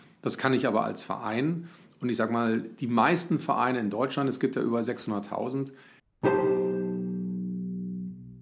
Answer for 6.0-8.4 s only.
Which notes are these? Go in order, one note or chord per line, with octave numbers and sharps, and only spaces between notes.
B1 D#4 G4 C5 A5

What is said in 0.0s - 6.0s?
Das kann ich aber als Verein. Und ich sage mal, die meisten Vereine in Deutschland, es gibt ja über 600.000,